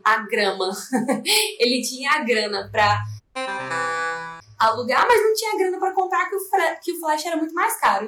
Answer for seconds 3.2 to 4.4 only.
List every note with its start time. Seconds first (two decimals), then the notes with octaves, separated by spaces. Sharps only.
3.36 C4
3.47 G3
3.59 C3
3.70 E3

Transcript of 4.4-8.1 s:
alugar, mas não tinha grana para comprar que o, que o flash era muito mais caro.